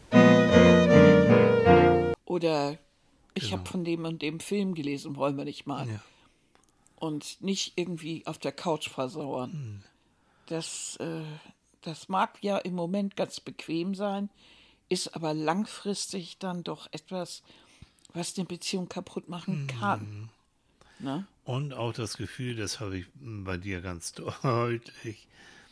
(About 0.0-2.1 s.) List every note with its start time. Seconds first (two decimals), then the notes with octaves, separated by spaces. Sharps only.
0.12 A#2 F3 G#3 B3 B4 D#5
0.50 F2 F3 A#3 B4 D#5
0.88 F#2 D3 G#3 B3 A#4 D5
1.26 A#2 G#3 B3 A#4
1.65 F2 D3 F3 A#3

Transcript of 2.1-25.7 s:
Oder ich Genau. habe von dem und dem Film gelesen, wollen wir nicht mal Ja. und nicht irgendwie auf der Couch versauern. Das, äh, das mag ja im Moment ganz bequem sein, ist aber langfristig dann doch etwas, was eine Beziehung kaputt machen kann. Ne? Und auch das Gefühl, das habe ich bei dir ganz deutlich,